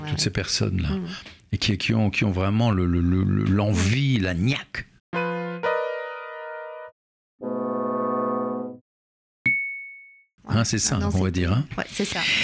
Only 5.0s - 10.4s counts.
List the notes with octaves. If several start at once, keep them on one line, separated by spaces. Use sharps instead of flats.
F3 F4 B4 D#7
A#4 B4 D5 D#5
G#2 B2 A3 B3
C#7